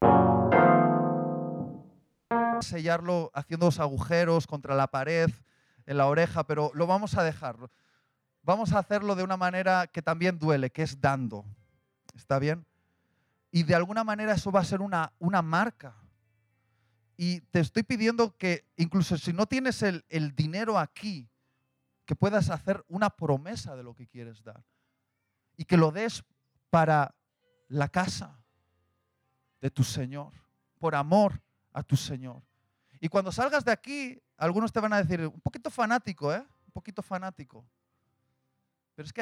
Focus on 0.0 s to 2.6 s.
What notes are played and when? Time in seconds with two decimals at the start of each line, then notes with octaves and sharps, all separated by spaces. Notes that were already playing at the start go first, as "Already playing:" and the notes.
0.02 F#2 A#2 C#3
0.52 D#3 F3 A3 B3 C5 F5
2.31 A#3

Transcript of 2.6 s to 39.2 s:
sellarlo haciendo dos agujeros contra la pared en la oreja, pero lo vamos a dejar. Vamos a hacerlo de una manera que también duele, que es dando. ¿Está bien? Y de alguna manera eso va a ser una, una marca. Y te estoy pidiendo que incluso si no tienes el, el dinero aquí, que puedas hacer una promesa de lo que quieres dar. Y que lo des para la casa de tu Señor, por amor a tu Señor. Y cuando salgas de aquí, algunos te van a decir, un poquito fanático, ¿eh? Un poquito fanático. Pero es que